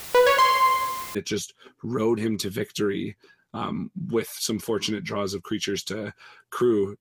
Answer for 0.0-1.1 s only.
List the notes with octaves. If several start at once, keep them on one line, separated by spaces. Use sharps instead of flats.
B4
C#5
C6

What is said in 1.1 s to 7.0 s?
it just rode him to victory um, with some fortunate draws of creatures to crew.